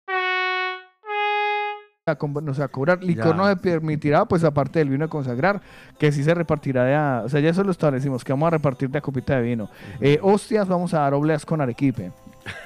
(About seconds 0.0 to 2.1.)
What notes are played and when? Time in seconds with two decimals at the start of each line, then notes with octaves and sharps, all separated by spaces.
0.10 F#4
1.06 G#4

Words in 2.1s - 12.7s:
va no se va a cobrar, licor no se permitirá, pues aparte del vino de consagrar, que sí se repartirá de a, o sea, ya eso lo establecimos, que vamos a repartir de a copita de vino. Eh, hostias, vamos a dar obleas con arequipe.